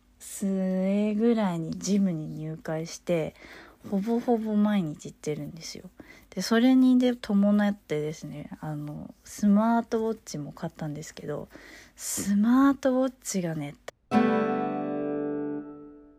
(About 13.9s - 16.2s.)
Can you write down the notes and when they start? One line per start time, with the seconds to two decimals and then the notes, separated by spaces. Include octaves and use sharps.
14.11 D3 G3 A3 B3 E5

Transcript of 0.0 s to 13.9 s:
末ぐらいにジムに入会してほぼほぼ毎日行ってるんですよ。でそれにで伴ってですねあのスマートウォッチも買ったんですけどスマートウォッチがね